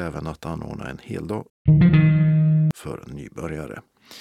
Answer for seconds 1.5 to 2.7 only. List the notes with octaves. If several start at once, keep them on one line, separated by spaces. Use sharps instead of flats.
D#3
F3
D#3